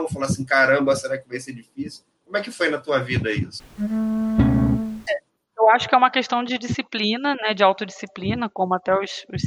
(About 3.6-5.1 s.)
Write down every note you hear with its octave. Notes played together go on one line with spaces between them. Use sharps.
G#3
A3
C#2 B2 G#3 C#4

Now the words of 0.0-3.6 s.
Ou falar assim, caramba, será que vai ser difícil? Como é que foi na tua vida isso?